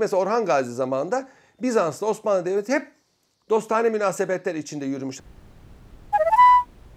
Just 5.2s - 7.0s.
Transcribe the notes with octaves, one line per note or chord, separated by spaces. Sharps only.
G#5
D#5
E5
A5
B5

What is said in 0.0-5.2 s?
Mesela Orhan Gazi zamanında Bizans'la Osmanlı Devleti hep dostane münasebetler içinde yürümüş.